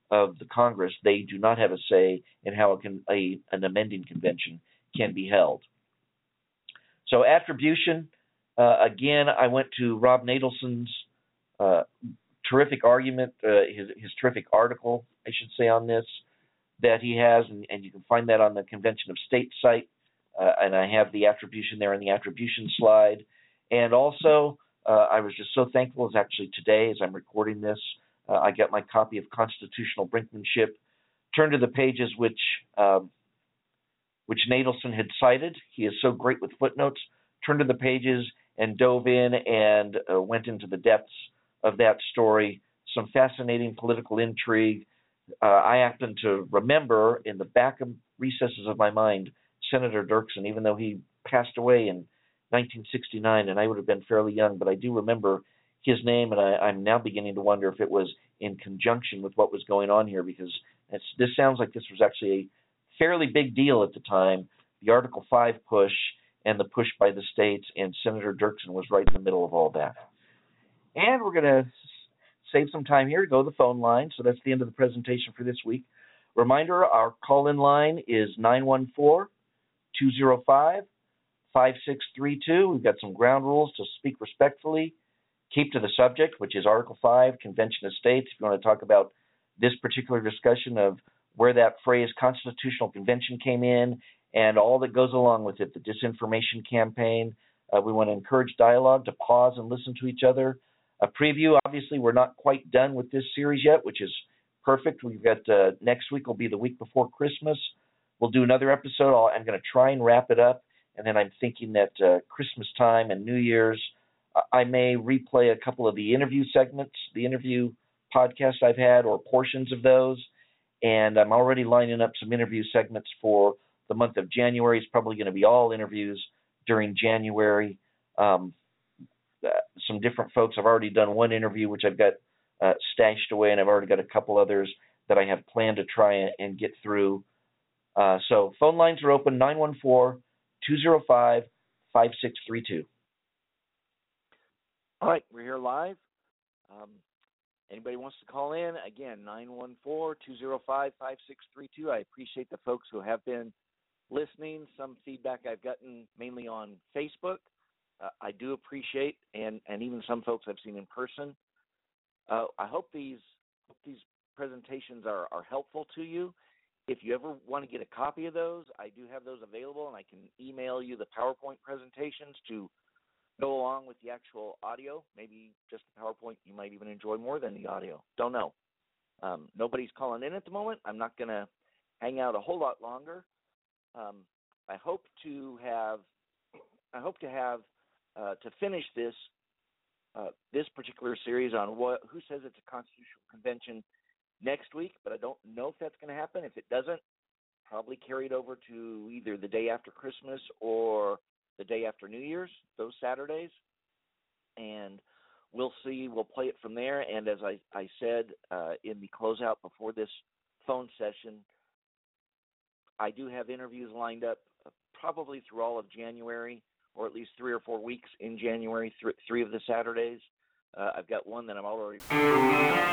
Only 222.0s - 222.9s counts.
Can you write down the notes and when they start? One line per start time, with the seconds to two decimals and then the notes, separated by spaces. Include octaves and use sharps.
222.11 D3
222.30 C3
222.49 D3
222.69 F3